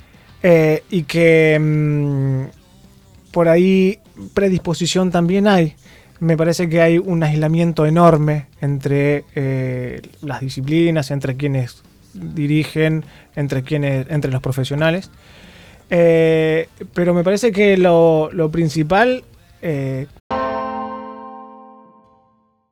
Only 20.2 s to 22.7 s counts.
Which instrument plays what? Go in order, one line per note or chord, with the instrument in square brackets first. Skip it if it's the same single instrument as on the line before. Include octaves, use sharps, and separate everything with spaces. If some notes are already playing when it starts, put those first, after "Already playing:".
[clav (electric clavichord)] A3 C4 [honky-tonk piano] G5 A#5 C6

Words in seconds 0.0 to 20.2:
eh, y que mm, por ahí predisposición también hay. Me parece que hay un aislamiento enorme entre las disciplinas, entre quienes dirigen, entre quienes, entre los profesionales. Eh, pero me parece que lo, principal eh,